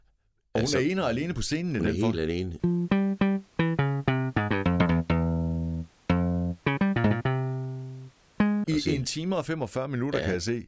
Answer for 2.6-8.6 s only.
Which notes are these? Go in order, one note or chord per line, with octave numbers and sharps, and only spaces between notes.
F3
G3
G3
E3
C#3
C3
G#2
G2
F2
F2
E2
E2
F2
C#3
G3
A#2
G#2
A#2
C3
G#3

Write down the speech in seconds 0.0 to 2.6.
og hun altså, er ene og alene på scenen. Hun er helt alene.